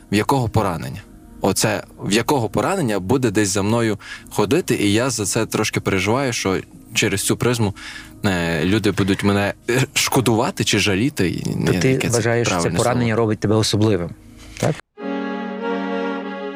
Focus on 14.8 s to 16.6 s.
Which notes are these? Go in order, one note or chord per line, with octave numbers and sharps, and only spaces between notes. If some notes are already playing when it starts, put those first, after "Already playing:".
G3 A#3 C#4 G#4
G3 A#3 C#4 A#4
A#4
C#4 G#4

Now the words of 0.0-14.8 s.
в якого поранення. Оце в якого поранення буде десь за мною ходити, і я за це трошки переживаю, що через цю призму е, люди будуть мене е, шкодувати чи жаліти. То я- ти вважаєш, що це поранення слово. робить тебе особливим, так?